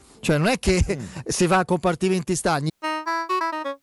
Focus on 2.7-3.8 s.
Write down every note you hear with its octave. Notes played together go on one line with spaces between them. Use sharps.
D#4
E4
F#4
E4
D#4
C#4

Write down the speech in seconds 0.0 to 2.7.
Cioè, non è che si fa a compartimenti stagni.